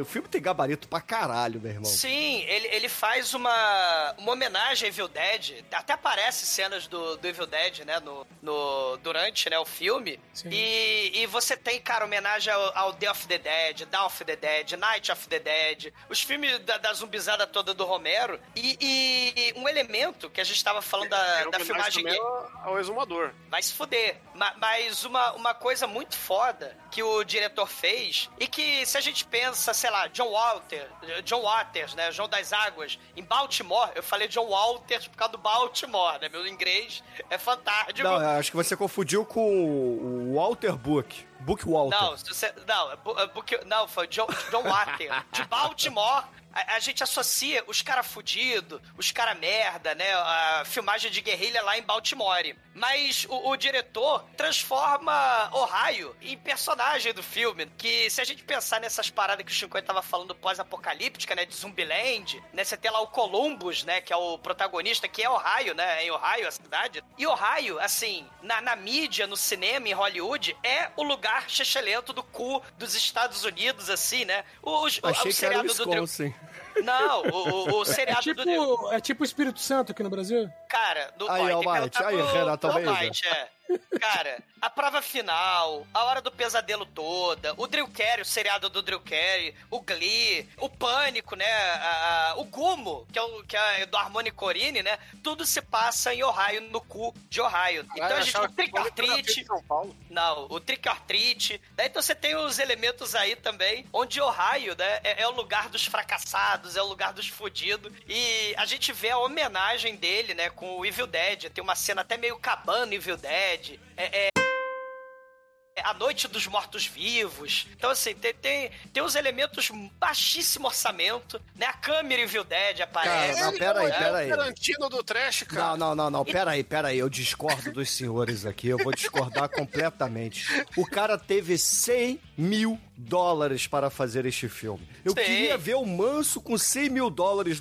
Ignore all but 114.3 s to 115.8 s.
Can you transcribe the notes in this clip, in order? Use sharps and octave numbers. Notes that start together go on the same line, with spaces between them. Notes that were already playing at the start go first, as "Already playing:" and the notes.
C5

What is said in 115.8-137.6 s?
é a Noite dos Mortos-Vivos. Então, assim, tem, tem, tem uns elementos baixíssimo orçamento, né? A câmera Evil Dead aparece. Cara, não, pera aí, É pera o aí. Tarantino do trash, cara. Não, não, não, não, pera aí, pera aí, eu discordo dos senhores aqui, eu vou discordar completamente. O cara teve 100 mil dólares para fazer este filme. Eu Sei. queria ver o Manso com 100 mil dólares